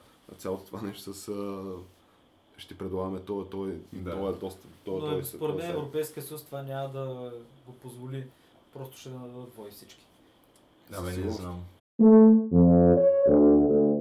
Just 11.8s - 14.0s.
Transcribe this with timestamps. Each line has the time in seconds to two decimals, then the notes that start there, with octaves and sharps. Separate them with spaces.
12.00 A3
12.52 F2
12.96 C#5
13.27 D2
13.69 D2